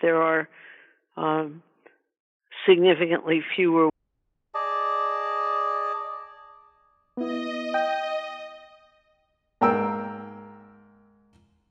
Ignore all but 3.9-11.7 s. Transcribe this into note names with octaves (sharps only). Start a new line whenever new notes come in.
G#4 D5 D#5 A5
B3 E4 D#5
G5
G#2 A#3 A#4 G5 E6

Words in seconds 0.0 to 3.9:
there are um, significantly fewer